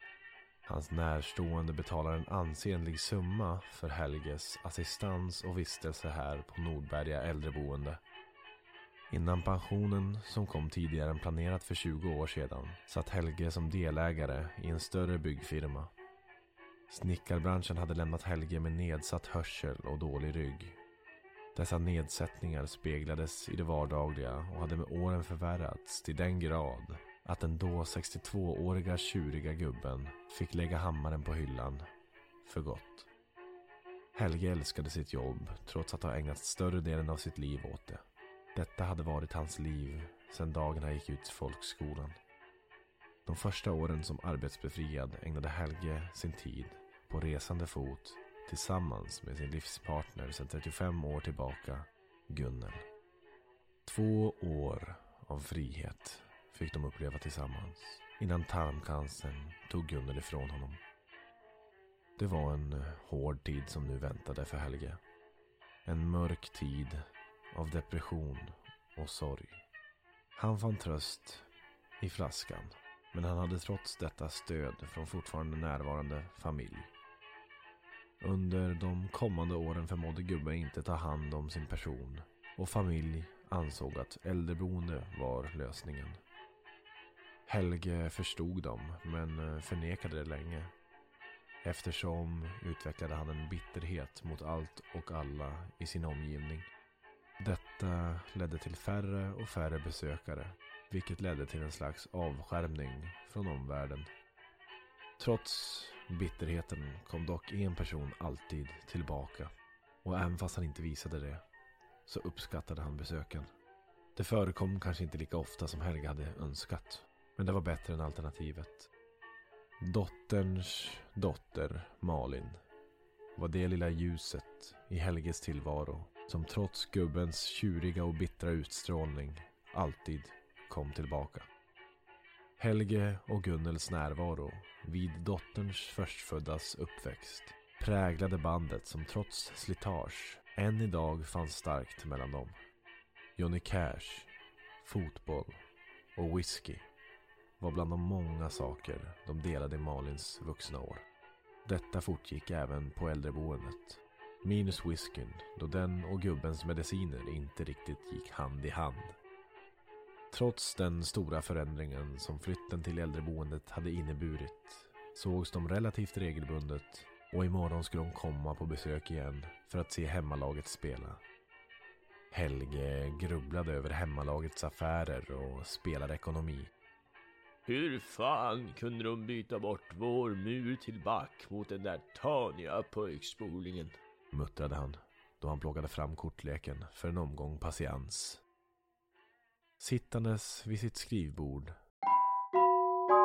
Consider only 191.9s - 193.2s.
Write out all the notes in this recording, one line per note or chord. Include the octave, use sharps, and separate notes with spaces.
G5 B5
F#4 F5 B5
F#4 D5 G#5 C6 D#6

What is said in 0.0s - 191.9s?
Hans närstående betalar en ansenlig summa för Helges assistans och vistelse här på Nordberga äldreboende. Innan pensionen, som kom tidigare än planerat för 20 år sedan, satt Helge som delägare i en större byggfirma. Snickarbranschen hade lämnat Helge med nedsatt hörsel och dålig rygg. Dessa nedsättningar speglades i det vardagliga och hade med åren förvärrats till den grad att den då 62-åriga tjuriga gubben fick lägga hammaren på hyllan för gott. Helge älskade sitt jobb trots att ha ägnat större delen av sitt liv åt det. Detta hade varit hans liv sedan dagen han gick ut folkskolan. De första åren som arbetsbefriad ägnade Helge sin tid på resande fot tillsammans med sin livspartner sedan 35 år tillbaka, Gunnel. Två år av frihet fick de uppleva tillsammans innan tarmcancern tog Gunnel ifrån honom. Det var en eh, hård tid som nu väntade för Helge. En mörk tid av depression och sorg. Han fann tröst i flaskan. Men han hade trots detta stöd från fortfarande närvarande familj. Under de kommande åren förmådde gubben inte ta hand om sin person och familj ansåg att äldreboende var lösningen. Helge förstod dem men eh, förnekade det länge. Eftersom utvecklade han en bitterhet mot allt och alla i sin omgivning. Detta ledde till färre och färre besökare vilket ledde till en slags avskärmning från omvärlden. Trots bitterheten kom dock en person alltid tillbaka. Och även fast han inte visade det så uppskattade han besöken. Det förekom kanske inte lika ofta som Helge hade önskat. Men det var bättre än alternativet. Dotterns dotter Malin var det lilla ljuset i Helges tillvaro som trots gubbens tjuriga och bittra utstrålning alltid kom tillbaka. Helge och Gunnels närvaro vid dotterns förstföddas uppväxt präglade bandet som trots slitage än idag fanns starkt mellan dem. Johnny Cash, fotboll och whisky var bland de många saker de delade i Malins vuxna år. Detta fortgick även på äldreboendet. Minus whiskyn, då den och gubbens mediciner inte riktigt gick hand i hand. Trots den stora förändringen som flytten till äldreboendet hade inneburit sågs de relativt regelbundet och imorgon skulle de komma på besök igen för att se hemmalaget spela. Helge grubblade över hemmalagets affärer och spelarekonomi. Hur fan kunde de byta bort vår mur till back mot den där taniga pojkspolingen? Muttrade han då han plockade fram kortleken för en omgång patiens. Sittandes vid sitt skrivbord,